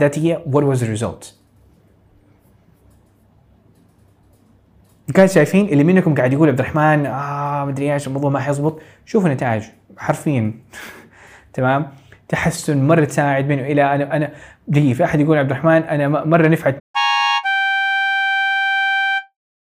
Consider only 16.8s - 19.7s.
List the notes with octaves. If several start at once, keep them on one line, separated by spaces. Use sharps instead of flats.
G#5 A#5 C#6
G5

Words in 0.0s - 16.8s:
ذاتية was the result كان شايفين اللي منكم قاعد يقول عبد الرحمن آه مدري إيش الموضوع ما حيزبط. شوفوا النتائج حرفيا. تمام؟ تحسن مرة تساعد منه. إلى أنا أنا دقيقه في أحد يقول عبد الرحمن أنا مرة نفعت